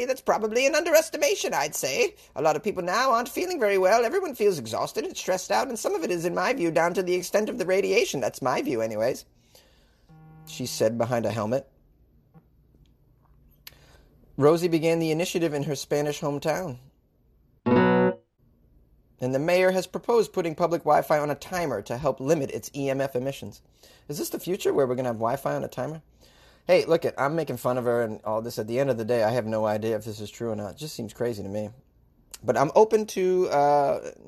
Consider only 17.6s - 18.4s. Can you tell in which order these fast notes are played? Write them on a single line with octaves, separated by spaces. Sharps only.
B2 B3 F#3